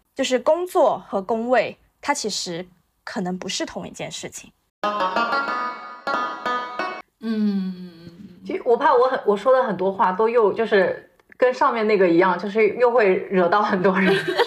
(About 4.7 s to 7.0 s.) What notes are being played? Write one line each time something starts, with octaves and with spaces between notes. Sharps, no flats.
G#3
F#3
A#3
C#4
B3
C#4
B3
B3
F#4